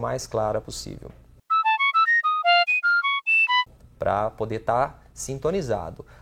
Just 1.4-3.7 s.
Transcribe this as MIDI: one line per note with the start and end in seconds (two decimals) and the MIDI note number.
1.50 1.63 88
1.64 1.78 81
1.79 1.90 85
1.94 2.06 88
2.06 2.20 94
2.24 2.42 87
2.44 2.62 77
2.67 2.79 99
2.83 3.02 89
3.03 3.18 85
3.27 3.47 100
3.48 3.60 83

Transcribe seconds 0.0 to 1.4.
mais clara possível